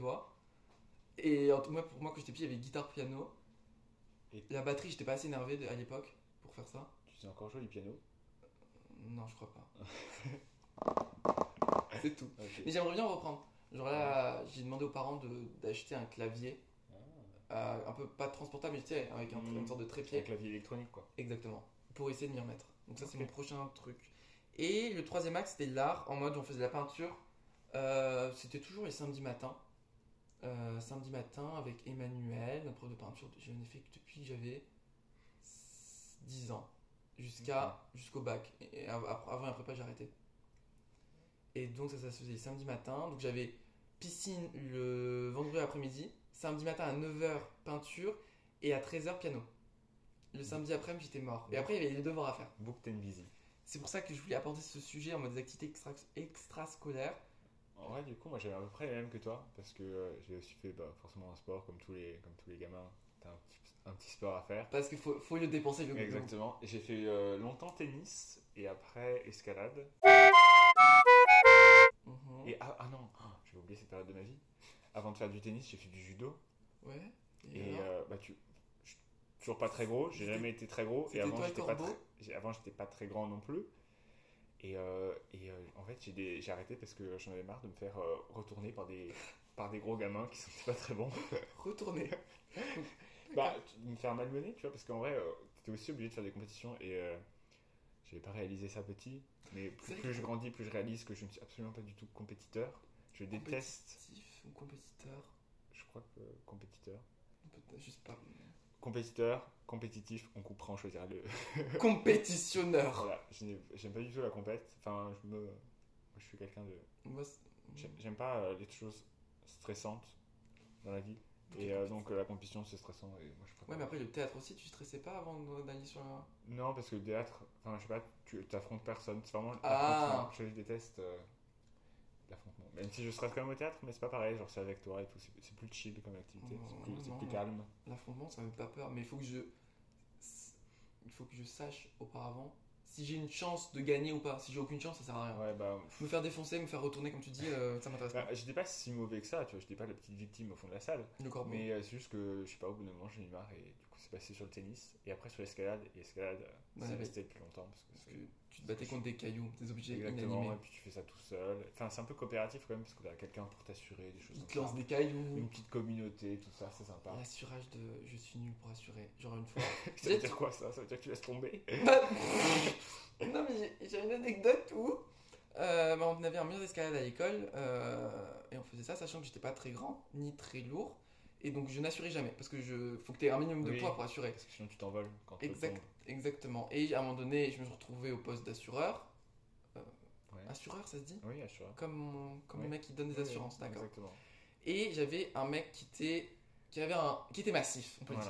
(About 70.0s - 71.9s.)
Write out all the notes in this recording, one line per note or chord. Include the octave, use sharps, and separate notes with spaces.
G4 E5 F#5
F5 C6
F#5 D6 E6
B4 B5
F#5 G#5
A#4 C5